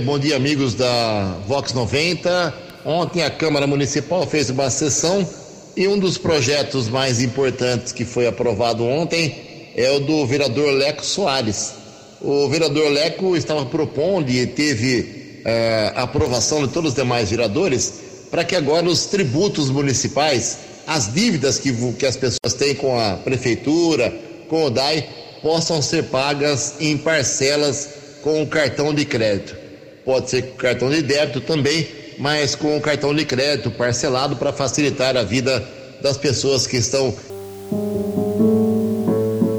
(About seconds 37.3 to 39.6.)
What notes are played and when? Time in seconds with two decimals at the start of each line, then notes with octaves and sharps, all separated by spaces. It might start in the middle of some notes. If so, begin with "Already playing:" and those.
Already playing: G2 G3
37.71 G#2 G#3
37.94 G2 G3
38.16 G#2 G#3
38.39 A2 A3
39.07 A2 A3
39.42 A2 A3